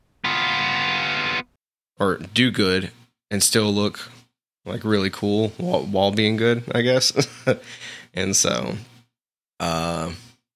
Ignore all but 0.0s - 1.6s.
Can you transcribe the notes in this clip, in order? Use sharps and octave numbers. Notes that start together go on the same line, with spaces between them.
B3 F4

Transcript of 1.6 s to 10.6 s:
or do good and still look like really cool while, while being good, I guess. and so, uh,